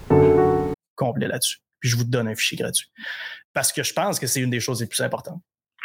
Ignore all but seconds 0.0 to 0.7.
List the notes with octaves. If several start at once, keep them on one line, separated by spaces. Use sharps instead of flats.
F#2 D3 F#3 A4
F#4